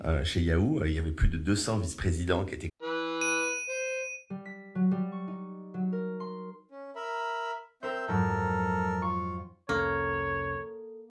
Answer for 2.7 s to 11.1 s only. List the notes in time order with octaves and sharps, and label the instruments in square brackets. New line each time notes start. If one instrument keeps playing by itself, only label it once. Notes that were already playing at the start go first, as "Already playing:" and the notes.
[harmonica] E3 B4
[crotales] D#7
[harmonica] C5
[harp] G3
B6
F#3
G3
C#6
D#4
F#3
A#4
C6
[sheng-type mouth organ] C#4
A#4 E5 B5
[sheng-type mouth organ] C4 E5 G6 [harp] A#4 C5
[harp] F2 G#2 F#3 [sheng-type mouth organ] A4 A#4
[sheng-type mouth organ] F4 [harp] C#6
[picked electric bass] C2 F2 C#4 [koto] A#3 [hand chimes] A4 [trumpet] C#5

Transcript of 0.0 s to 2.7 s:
euh, chez Yahoo. Il y avait plus de 200 vice-présidents qui étaient